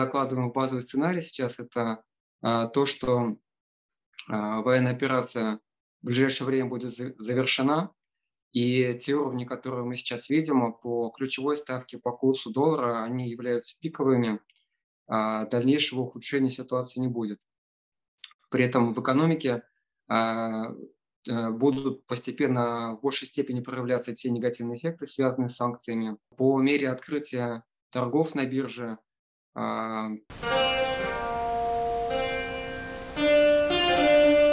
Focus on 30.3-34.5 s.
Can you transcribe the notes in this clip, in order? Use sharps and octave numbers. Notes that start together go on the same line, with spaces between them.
A#3
C4
C4
G3
A#3
C4
D4
F4
C4
D4
D4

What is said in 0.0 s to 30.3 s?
закладываем в базовый сценарий сейчас, это то, что военная операция в ближайшее время будет завершена, и те уровни, которые мы сейчас видим по ключевой ставке, по курсу доллара, они являются пиковыми. А дальнейшего ухудшения ситуации не будет. При этом в экономике а, э, будут постепенно в большей степени проявляться те негативные эффекты, связанные с санкциями. По мере открытия торгов на бирже а,